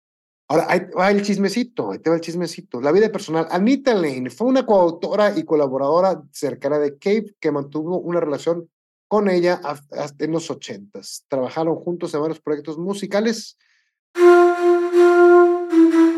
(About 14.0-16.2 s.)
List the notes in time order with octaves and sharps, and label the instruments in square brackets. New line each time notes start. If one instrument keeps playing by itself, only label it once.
[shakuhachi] F4
F4
F4
E4
E4